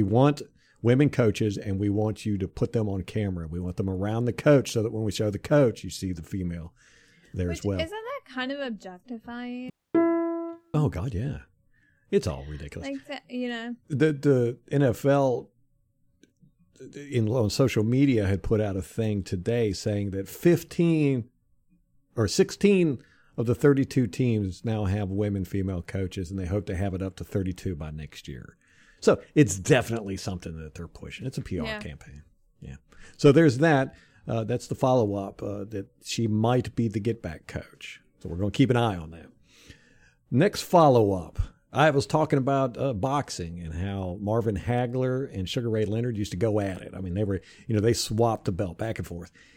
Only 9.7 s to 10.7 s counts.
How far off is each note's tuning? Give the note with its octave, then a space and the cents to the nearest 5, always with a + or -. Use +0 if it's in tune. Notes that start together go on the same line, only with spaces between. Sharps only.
E4 +25